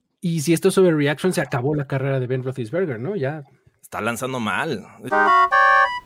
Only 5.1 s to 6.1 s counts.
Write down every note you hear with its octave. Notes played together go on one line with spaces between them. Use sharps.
G#3 D#4 G4
F#4 F5 B5
C#5 D5 G5
B5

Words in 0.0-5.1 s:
Y si esto es overreaction, se acabó la carrera de Ben Roethlisberger, ¿no? Ya está lanzando mal.